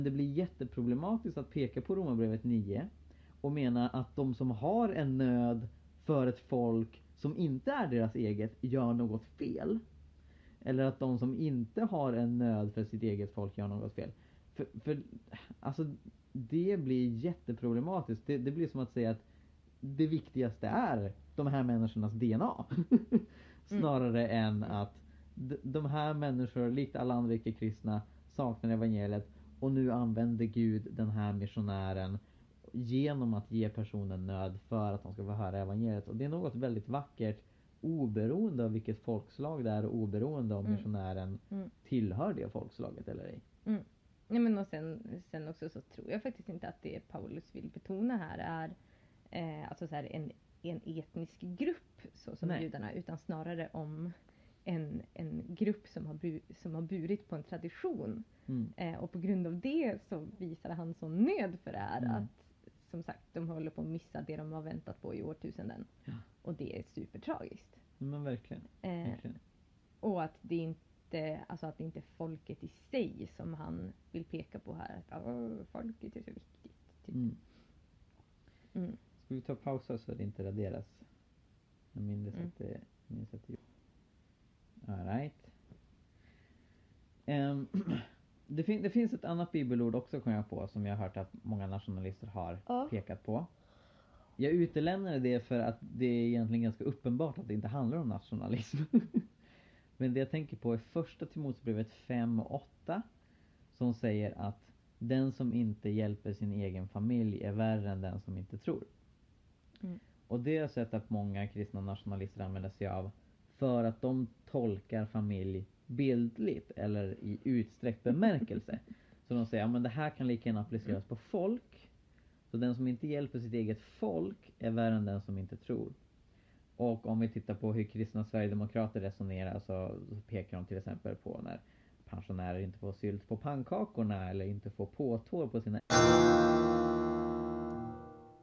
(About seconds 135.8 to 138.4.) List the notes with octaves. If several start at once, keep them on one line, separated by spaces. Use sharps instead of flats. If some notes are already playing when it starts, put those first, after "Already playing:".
D#2 E3 F4 F5 G5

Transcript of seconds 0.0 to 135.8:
det blir jätteproblematiskt att peka på Romarbrevet 9 och mena att de som har en nöd för ett folk som inte är deras eget gör något fel. Eller att de som inte har en nöd för sitt eget folk gör något fel. För, för alltså det blir jätteproblematiskt. Det, det blir som att säga att det viktigaste är de här människornas DNA. Snarare än att de här människorna, likt alla andra icke-kristna, saknar evangeliet och nu använder Gud den här missionären genom att ge personen nöd för att de ska få höra evangeliet. Och det är något väldigt vackert oberoende av vilket folkslag det är och oberoende om Mm. missionären Mm. tillhör det folkslaget eller ej. Mm. Nej, men och sen, sen också så tror jag faktiskt inte att det Paulus vill betona här är eh, alltså så här en en etnisk grupp så som Nej. judarna utan snarare om en, en grupp som har, bu, som har burit på en tradition. Mm. Eh, och på grund av det så visade han sån nöd för det här Mm. att som sagt de håller på att missa det de har väntat på i årtusenden. Ja. Och det är supertragiskt. Men verkligen. Eh, verkligen. och att det inte alltså att det inte är folket i sig som han vill peka på här. Att "Åh, folket är så viktigt. Typ. Mm. Mm. Ska vi ta pausa så det inte raderas? Jag minns Mm. att det... Minns att det Alright. Um, det, fin- det finns ett annat bibelord också kom jag på som jag har hört att många nationalister har Ja. pekat på. Jag utelämnade det för att det är egentligen ganska uppenbart att det inte handlar om nationalism. Men det jag tänker på är första Timoteusbrevet 5 och 8 som säger att den som inte hjälper sin egen familj är värre än den som inte tror. Mm. Och det har jag sett att många kristna nationalister använder sig av för att de tolkar familj bildligt eller i utsträckt bemärkelse. Så de säger att det här kan lika gärna appliceras på folk. Så den som inte hjälper sitt eget folk är värre än den som inte tror. Och om vi tittar på hur kristna sverigedemokrater resonerar så, så pekar de till exempel på när pensionärer inte får sylt på pannkakorna eller inte får påtår på sina